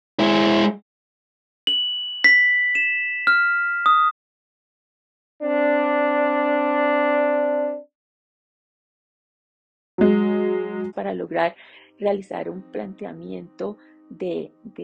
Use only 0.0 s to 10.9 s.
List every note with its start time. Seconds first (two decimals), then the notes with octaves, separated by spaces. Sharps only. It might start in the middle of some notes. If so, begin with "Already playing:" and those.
0.20 G#3 E4
1.67 F#7
2.24 B6
2.75 E7
3.27 F6
3.86 D#6
5.42 C4 D4
9.98 F#3 G#3